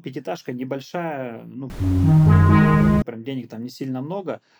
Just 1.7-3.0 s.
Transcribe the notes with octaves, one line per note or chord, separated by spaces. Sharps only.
F#2
D#3
F#2 G#3
D#3 G#3
C#2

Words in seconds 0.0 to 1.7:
пятиэтажка небольшая, ну,